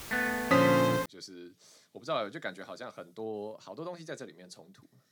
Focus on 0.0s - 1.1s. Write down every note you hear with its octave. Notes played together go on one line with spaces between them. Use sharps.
A3 B3
A#2 D3 F3 C#4 C5 D#6 B6